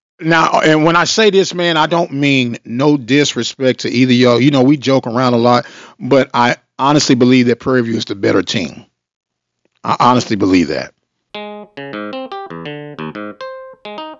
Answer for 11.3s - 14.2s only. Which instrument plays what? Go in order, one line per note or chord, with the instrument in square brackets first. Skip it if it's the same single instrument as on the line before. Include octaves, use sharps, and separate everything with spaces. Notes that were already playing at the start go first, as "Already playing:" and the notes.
[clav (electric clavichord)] G#3
C#3
G#2
C4
G4
E2
D3
D#2
G#2
C5
G#3
D#4